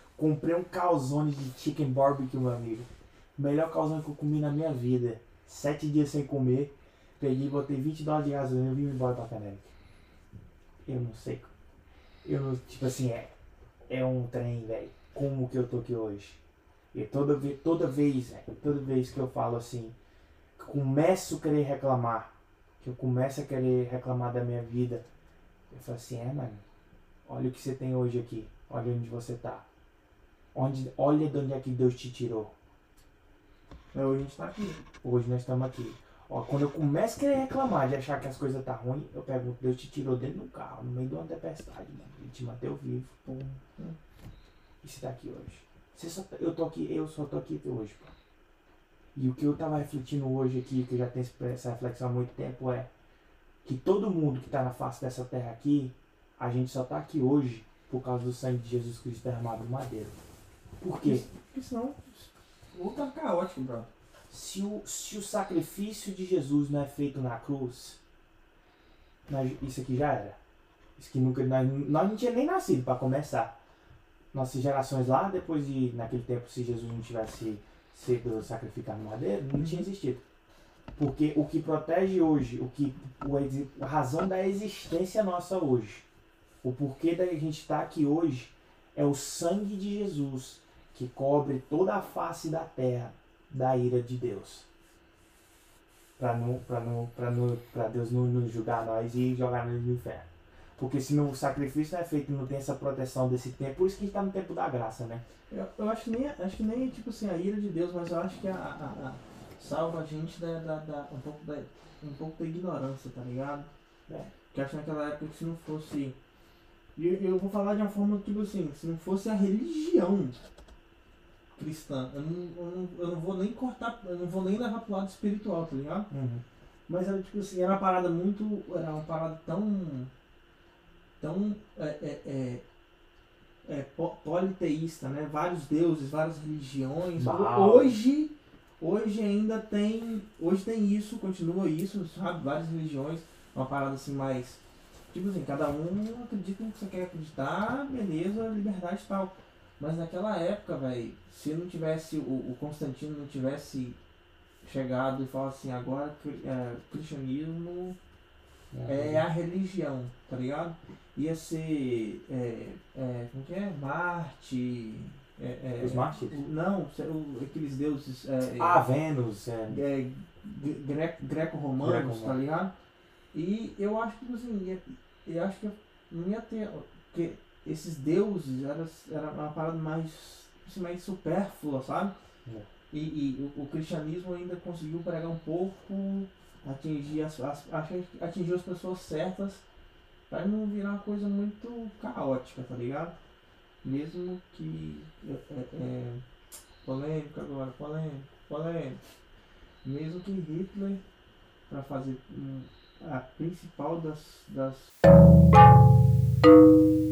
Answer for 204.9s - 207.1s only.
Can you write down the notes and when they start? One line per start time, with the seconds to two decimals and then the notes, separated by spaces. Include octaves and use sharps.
205.04 E2 C3 E3 F#3 C#5
205.53 A2 C3 G#5 D6
206.44 D#4 B4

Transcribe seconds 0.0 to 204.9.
Comprei um calzone de chicken barbecue, meu amigo. Melhor calzone que eu comi na minha vida. Sete dias sem comer. Peguei, botei 20 dólares de gasolina e vim embora pra Canérica. Eu não sei. Eu não, tipo assim, é, é um trem, velho. Como que eu tô aqui hoje? E toda vez, toda vez, velho, toda vez que eu falo assim, começo a querer reclamar, que eu começo a querer reclamar da minha vida, eu falo assim, é, mano, olha o que você tem hoje aqui, olha onde você tá. Onde, olha de onde é que Deus te tirou. É, hoje a gente tá aqui. Hoje nós estamos aqui. Ó, quando eu começo a querer reclamar de achar que as coisas tá ruim, eu pergunto, Deus te tirou dentro do carro, no meio de uma tempestade, mano. Ele te manteve vivo. Pum. E você tá aqui hoje. Você só, tá- eu tô aqui, eu só tô aqui hoje, pô. E o que eu tava refletindo hoje aqui, que eu já tenho essa reflexão há muito tempo, é que todo mundo que tá na face dessa terra aqui, a gente só tá aqui hoje por causa do sangue de Jesus Cristo derramado no madeiro. Por quê? Porque senão. Ou tá caótico, brother. Se o, se o sacrifício de Jesus não é feito na cruz, nós- isso aqui já era. Isso que nunca, nós, nós não tinha nem nascido para começar. Nossas gerações lá, depois de, naquele tempo, se Jesus não tivesse sido sacrificado no madeiro, não tinha existido. Porque o que protege hoje, o que a razão da existência nossa hoje, o porquê da gente estar aqui hoje, é o sangue de Jesus que cobre toda a face da terra da ira de Deus. Pra, não, pra, não, pra, não, pra Deus não, não julgar nós e jogar nós no inferno. Porque se não, o sacrifício não é feito não tem essa proteção desse tempo, por isso que a gente tá no tempo da graça, né? Eu, eu acho que nem, acho que nem tipo assim, a ira de Deus, mas eu acho que a, a- a- salva a gente da, da, da- um, pouco da, um pouco da ignorância, tá ligado? É. Porque acho que naquela época que se não fosse. Eu, eu vou falar de uma forma tipo assim, se não fosse a religião cristã, eu não, eu não, eu não vou nem cortar, eu não vou nem levar pro lado espiritual, tá ligado? Mas era tipo assim, era uma parada muito. Era uma parada tão. Tão. É, é, é, é, po- politeísta, né? Vários deuses, várias religiões. Baal. Hoje. Hoje ainda tem. Hoje tem isso, continua isso, sabe? Várias religiões. Uma parada assim mais. Tipo assim, cada um acredita no que você quer acreditar, beleza, liberdade e tal. Mas naquela época, velho, se não tivesse, o, o Constantino não tivesse chegado e falado assim, agora é, cristianismo é a religião, tá ligado? Ia ser. É, é, como que é? Marte. É, é, Os mártires? o- Não, aqueles deuses. É, Ah, Vênus, é. é, gre- greco-romanos, Greco-romano. tá ligado? E eu acho que, tipo assim, ia- eu acho que não ia ter. Porque esses deuses era, era uma parada mais, assim, mais supérflua, sabe? É. E, e o, o cristianismo ainda conseguiu pregar um pouco, atingir as, as, atingiu as pessoas certas, pra não virar uma coisa muito caótica, tá ligado? Mesmo que. é, é, é, polêmica agora, polêmica, polêmica. Mesmo que Hitler, para fazer a principal das, das